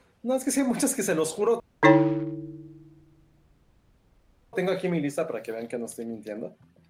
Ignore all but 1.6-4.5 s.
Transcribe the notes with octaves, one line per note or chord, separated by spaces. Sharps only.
D3 D#4 E4 C#5 G5